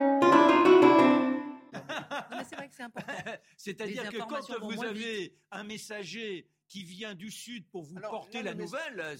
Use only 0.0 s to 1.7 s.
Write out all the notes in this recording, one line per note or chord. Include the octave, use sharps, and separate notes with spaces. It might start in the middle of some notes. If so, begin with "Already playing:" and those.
Already playing: C#4 D#4
F4
D4 E4
D#4 F4
E4 F#4
D4 E4
C4 D4